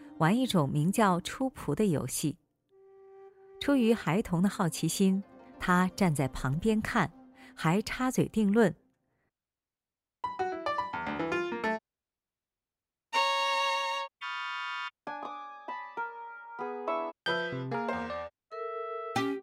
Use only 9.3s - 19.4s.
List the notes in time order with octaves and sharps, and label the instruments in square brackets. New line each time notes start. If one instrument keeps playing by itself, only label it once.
[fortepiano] B5
F#4
E4
D5
B5
E2
D2
E3
F4
A#3
A3
[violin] C#5 A#5
[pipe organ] B5 C#6 D#6 F6 G6 A6
[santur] D4 G#5
D6 D#6
A5 B5
A#4
B3 G#4
D4 E4 E5 C#6
[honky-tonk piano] F3 B4 E5 [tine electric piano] G6
[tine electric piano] C3
[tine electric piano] A#3 A#4 [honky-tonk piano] G#4
[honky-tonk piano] E2 C5
[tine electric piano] D5
[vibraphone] A4 A#4 [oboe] E5
[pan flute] C#4 [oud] G4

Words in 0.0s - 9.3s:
玩一种名叫出仆的游戏。出于孩童的好奇心，他站在旁边看，还插嘴定论。